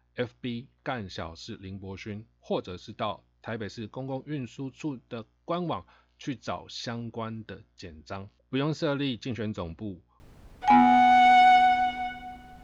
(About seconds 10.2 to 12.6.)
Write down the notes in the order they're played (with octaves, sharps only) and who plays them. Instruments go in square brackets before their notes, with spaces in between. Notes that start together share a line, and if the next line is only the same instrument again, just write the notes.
[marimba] B3 G#5 [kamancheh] F#5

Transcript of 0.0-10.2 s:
FB 干小事林博勋，或者是到台北市公共运输处的官网 去找相关的简章。不用设立竞选总部，